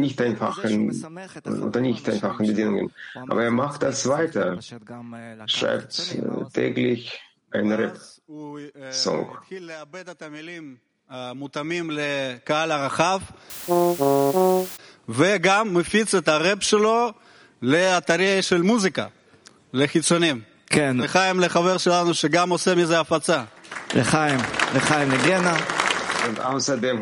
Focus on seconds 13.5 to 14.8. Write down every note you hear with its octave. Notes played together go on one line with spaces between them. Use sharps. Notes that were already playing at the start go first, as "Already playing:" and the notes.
F3
C#3
F#3